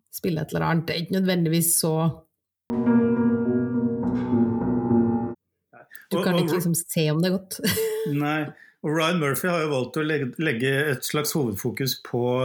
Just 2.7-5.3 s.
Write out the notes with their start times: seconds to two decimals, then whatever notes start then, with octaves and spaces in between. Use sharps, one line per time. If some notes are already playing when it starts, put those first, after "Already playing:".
Already playing: B2 A#3
2.86 A#3
3.16 A#3
3.45 B2
3.74 A#3
4.03 B1
4.32 A#2
4.61 B1
4.90 A#2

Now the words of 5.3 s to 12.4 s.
du kan ikke liksom se om det er godt. nei. Og Ryan Murphy har jo valgt å legge et slags hovedfokus på